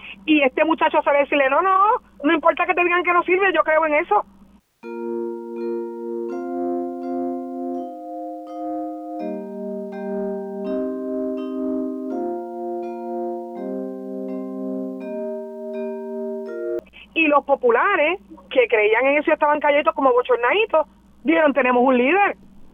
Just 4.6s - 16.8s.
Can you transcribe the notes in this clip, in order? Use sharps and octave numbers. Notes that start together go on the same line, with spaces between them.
A#3 F4 A#4
A#3 F4 A#4
C4 F4 C5 F5
C4 F4 C5 F5
D#4 C5 F5
D#4 C5 F5
G3 A#3 G4 D#5
G3 A#3 G4 D#5
C4 D#4 G4 D#5
C4 D#4 G4 D#5
A#3 F4 C5 F5
A#3 F4 C5 F5
G3 C4 G4 C5 D#5
G3 C4 G4 C5 D#5
A#3 G4 D#5
A#3 G4 D#5
F4 A#4 D#5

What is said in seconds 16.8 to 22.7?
Y los populares que creían en eso y estaban calladitos como bochornaditos, dijeron, tenemos un líder,